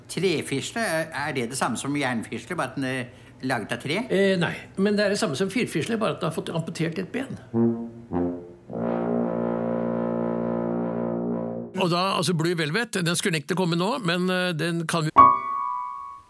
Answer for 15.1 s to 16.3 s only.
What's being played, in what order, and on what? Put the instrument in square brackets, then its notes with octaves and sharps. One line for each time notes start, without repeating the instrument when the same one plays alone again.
[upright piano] B5 C#6 D6